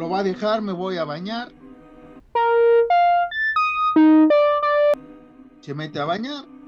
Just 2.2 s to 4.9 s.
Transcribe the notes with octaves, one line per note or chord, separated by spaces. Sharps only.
A#4
F5
A6
D#6
D#4
D5
D5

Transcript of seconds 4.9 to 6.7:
se mete a bañar,